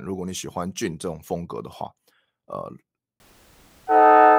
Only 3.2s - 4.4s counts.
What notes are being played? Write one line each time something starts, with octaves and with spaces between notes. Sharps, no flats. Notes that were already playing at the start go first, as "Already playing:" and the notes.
D#4 A4 C5 F#5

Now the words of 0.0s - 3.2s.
如果你喜欢 Jim 这种风格的话，呃，